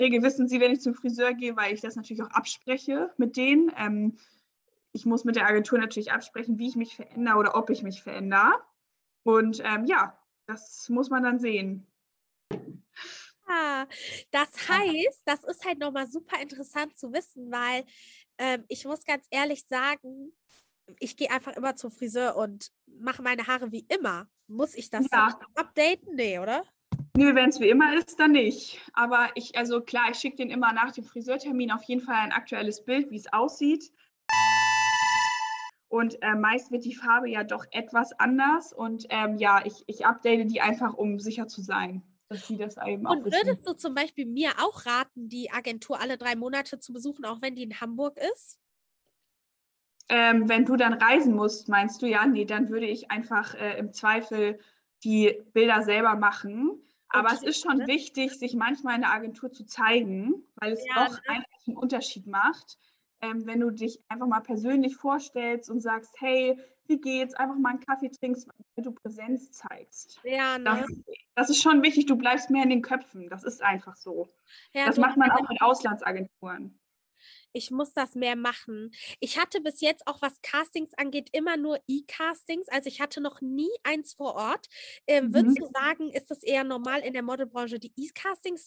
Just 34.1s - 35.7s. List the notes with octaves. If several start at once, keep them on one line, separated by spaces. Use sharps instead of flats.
A5 B5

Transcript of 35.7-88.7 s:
Und äh, meist wird die Farbe ja doch etwas anders. Und ähm, ja, ich, ich update die einfach, um sicher zu sein, dass sie das eben auch Und würdest du zum Beispiel mir auch raten, die Agentur alle drei Monate zu besuchen, auch wenn die in Hamburg ist? Ähm, wenn du dann reisen musst, meinst du, ja, nee, dann würde ich einfach äh, im Zweifel die Bilder selber machen. Aber okay. es ist schon wichtig, sich manchmal in der Agentur zu zeigen, weil es ja, doch ne? einfach einen Unterschied macht. Ähm, wenn du dich einfach mal persönlich vorstellst und sagst, hey, wie geht's? Einfach mal einen Kaffee trinkst, weil du Präsenz zeigst. Ja, ne? das, das, ist schon wichtig, du bleibst mehr in den Köpfen. Das ist einfach so. Ja, das macht man auch mit Auslandsagenturen ich muss das mehr machen. Ich hatte bis jetzt auch, was Castings angeht, immer nur E-Castings. Also ich hatte noch nie eins vor Ort. Ähm, mhm. Würdest du sagen, ist das eher normal in der Modelbranche, die E-Castings